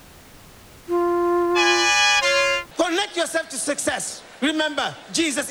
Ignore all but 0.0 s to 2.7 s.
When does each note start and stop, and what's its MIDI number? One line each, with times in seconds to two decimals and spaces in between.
0.88 1.82 65
1.56 2.21 71
1.56 2.21 74
1.56 2.21 80
2.21 2.59 65
2.21 2.53 73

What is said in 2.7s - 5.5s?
Connect yourself to success. Remember, Jesus